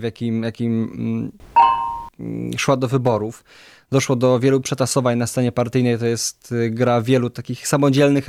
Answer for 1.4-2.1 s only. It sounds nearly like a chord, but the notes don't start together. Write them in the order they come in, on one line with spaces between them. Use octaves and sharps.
A#5 G5 C6